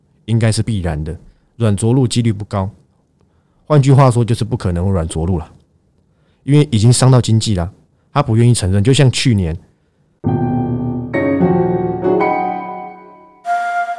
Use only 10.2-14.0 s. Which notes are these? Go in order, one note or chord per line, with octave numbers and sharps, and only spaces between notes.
D#1 B2 G5
F#2 C#3 D#4 C#5 A#6 C#7
D#1 F3 F#4 G5
F#3 D4 E4 F#4 G#4
D#5 F#5 G5 B5 C#7
F5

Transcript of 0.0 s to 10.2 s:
应该是必然的，软着陆几率不高。换句话说，就是不可能软着陆了，因为已经伤到经济了。他不愿意承认，就像去年